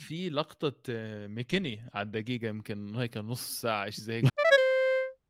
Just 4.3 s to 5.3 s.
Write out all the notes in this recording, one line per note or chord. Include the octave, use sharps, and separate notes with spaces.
D5
E5
C#5
C5